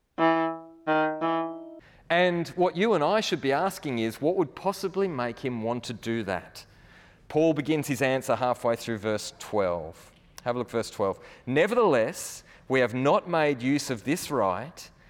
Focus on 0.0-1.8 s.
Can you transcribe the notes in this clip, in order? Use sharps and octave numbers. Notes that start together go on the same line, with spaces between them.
E3
D#3
E3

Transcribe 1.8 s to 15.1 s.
And what you and I should be asking is, what would possibly make him want to do that? Paul begins his answer halfway through verse 12. Have a look, verse 12. Nevertheless, we have not made use of this right